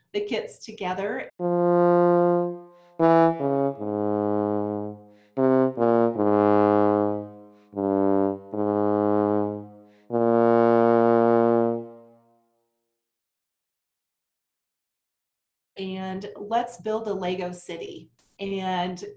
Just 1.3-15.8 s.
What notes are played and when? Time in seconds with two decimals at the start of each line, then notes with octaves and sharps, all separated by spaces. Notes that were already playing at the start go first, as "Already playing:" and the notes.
1.41 F3
3.00 E3
3.40 C#3
3.79 G#2
5.37 C3
5.78 A#2
6.17 G#2
7.75 G2
8.55 G#2
10.12 A#2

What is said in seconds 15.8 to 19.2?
and let's build a Lego city. And